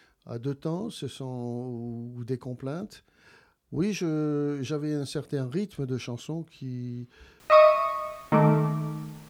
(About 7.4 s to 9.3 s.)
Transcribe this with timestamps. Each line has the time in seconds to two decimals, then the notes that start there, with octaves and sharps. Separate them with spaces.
7.50 D#5 E5 C#6 D#6
8.32 D#3 A3 D6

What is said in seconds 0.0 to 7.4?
à deux temps, ce sont ou, des complaintes. Oui, j'avais un certain rythme de chansons qui,